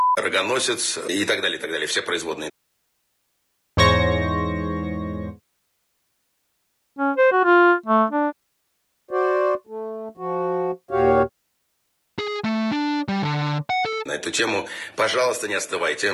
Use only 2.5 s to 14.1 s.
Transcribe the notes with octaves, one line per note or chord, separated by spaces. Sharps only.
E2 G#2 C5 C#5 C#6 A#6
C#4
C5
F#4
F4
A3
D4
F#4 C5 D5
A3
F3 F#4
D#2 A#2 F#4 G4 C#5 F5
G#4
A3
D4
G3
D3
F#5
A4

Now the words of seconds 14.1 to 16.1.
на эту тему. Пожалуйста, не остывайте.